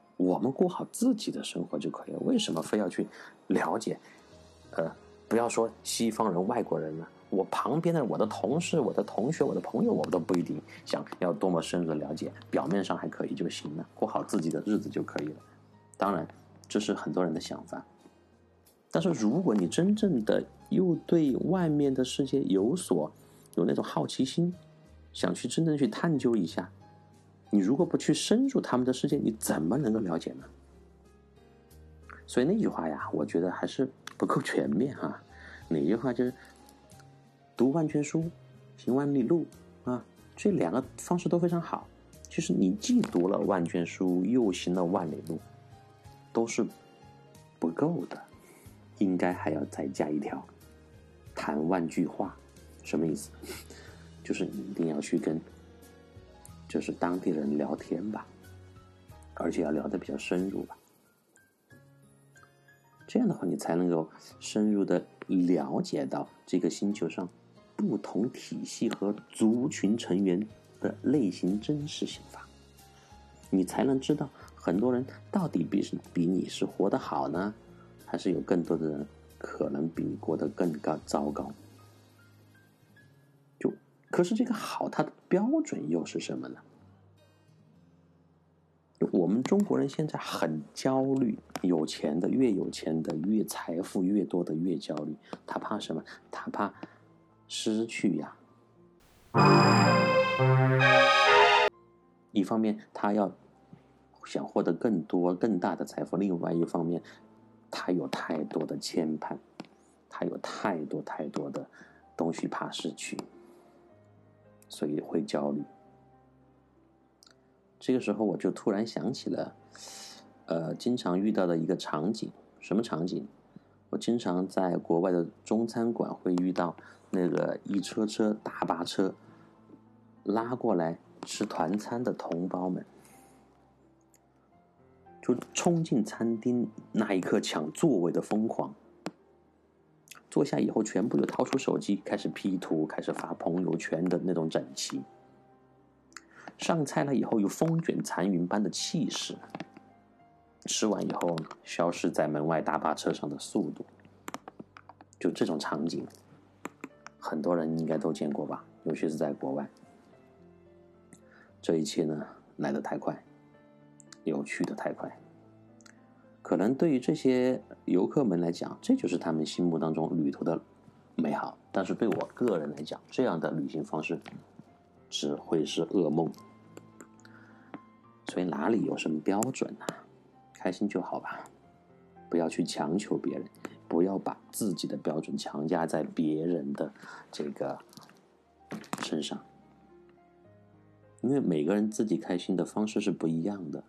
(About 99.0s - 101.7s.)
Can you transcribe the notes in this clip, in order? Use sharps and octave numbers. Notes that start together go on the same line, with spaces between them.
A#2 D3 F3 G3 D#7
C5
C3
C#5 D#5 G5 G#5 D#6
G#4 B4 D#5 F5 A5 A#5